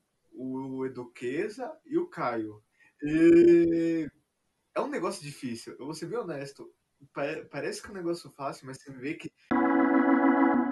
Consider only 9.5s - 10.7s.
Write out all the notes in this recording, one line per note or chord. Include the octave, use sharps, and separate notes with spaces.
B3 C#4 E4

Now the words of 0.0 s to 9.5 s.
o Eduqueza e o Caio. E é um negócio difícil, eu vou ser bem honesto. Parece que é um negócio fácil, mas você vê que